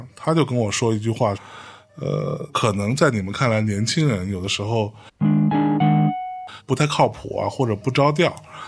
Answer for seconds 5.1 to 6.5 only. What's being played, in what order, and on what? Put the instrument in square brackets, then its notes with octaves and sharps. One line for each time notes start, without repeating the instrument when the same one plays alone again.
[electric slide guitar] D#3 G#3 D4
D#3 G#3 D4 G#5
D#3 G#3 D4 F#5